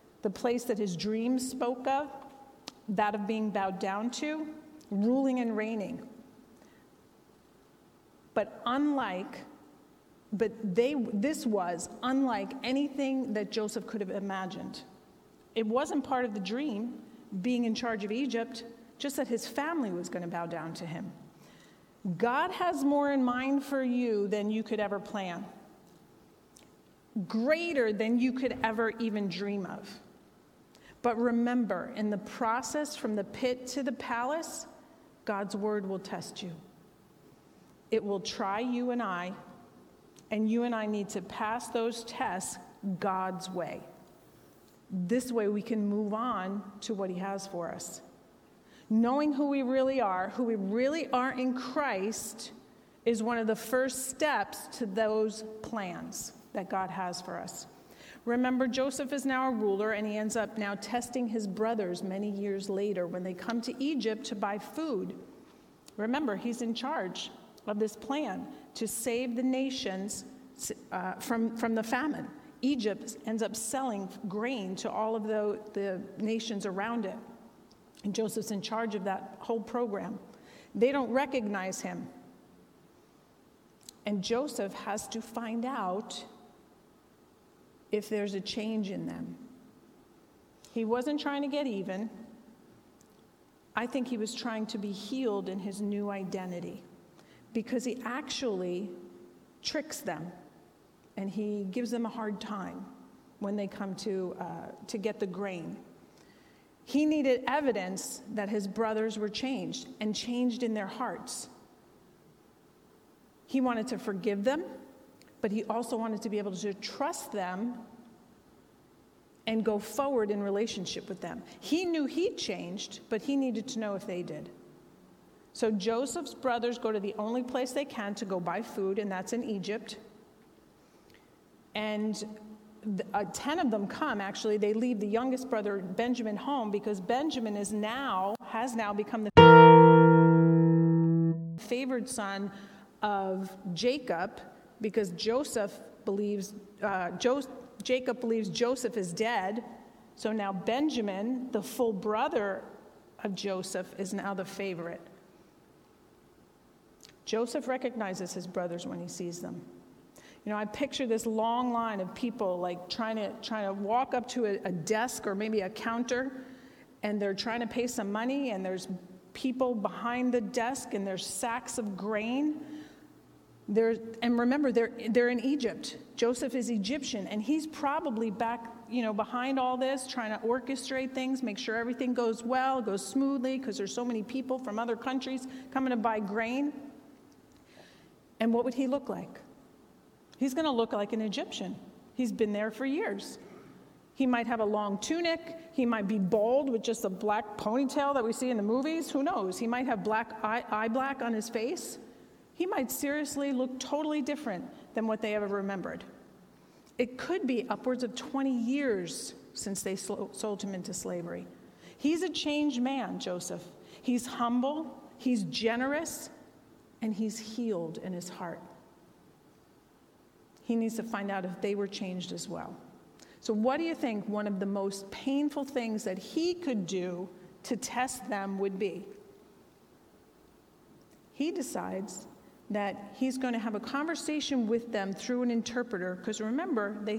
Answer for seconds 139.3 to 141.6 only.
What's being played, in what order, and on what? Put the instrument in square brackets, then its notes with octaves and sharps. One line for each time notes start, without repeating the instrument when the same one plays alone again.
[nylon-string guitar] E3 [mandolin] A#4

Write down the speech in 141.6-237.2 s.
favored son of jacob because joseph believes uh, jo- jacob believes joseph is dead. So now benjamin the full brother of joseph is now the favorite. Joseph recognizes his brothers when he sees them you know, I picture this long line of people like trying to, trying to walk up to a, a desk or maybe a counter and they're trying to pay some money and there's people behind the desk and there's sacks of grain. There, and remember, they're, they're in Egypt. Joseph is Egyptian, and he's probably back, you know, behind all this, trying to orchestrate things, make sure everything goes well, goes smoothly, because there's so many people from other countries coming to buy grain. And what would he look like? He's going to look like an Egyptian. He's been there for years. He might have a long tunic. He might be bald with just a black ponytail that we see in the movies. Who knows? He might have black eye, eye black on his face. He might seriously look totally different than what they ever remembered. It could be upwards of 20 years since they sold him into slavery. He's a changed man, Joseph. He's humble, he's generous, and he's healed in his heart he needs to find out if they were changed as well. So, what do you think one of the most painful things that he could do to test them would be? He decides that he's going to have a conversation with them through an interpreter, because remember, they